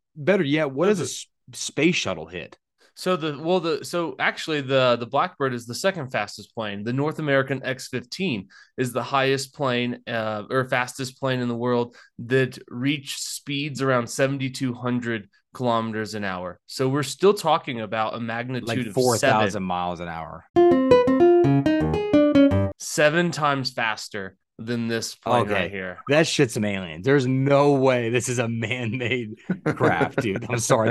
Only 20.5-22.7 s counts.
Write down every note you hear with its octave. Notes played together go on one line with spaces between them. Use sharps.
F4
C4
B4
C4
F4
C#3
D#4
D#2
G#4
D4
C#4
G2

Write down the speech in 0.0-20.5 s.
Better yet, what is a s- space shuttle hit? So the well the so actually the the Blackbird is the second fastest plane. The North American X-15 is the highest plane uh, or fastest plane in the world that reached speeds around 7200 kilometers an hour. So we're still talking about a magnitude Like of four seven, thousand miles an hour.